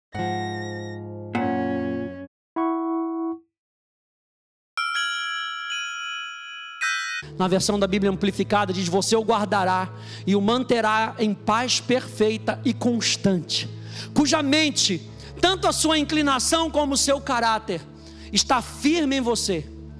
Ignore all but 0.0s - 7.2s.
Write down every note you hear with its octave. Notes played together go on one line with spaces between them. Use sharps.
G#2 F3 F#5 A#6
F#2 A#2 C#4 F#5
E4 F#5 C#6
E6 F6 D7
F6 G#6 D7 F#7
D#7 F#7
E6 F#6 G6 A#6 B6 D#7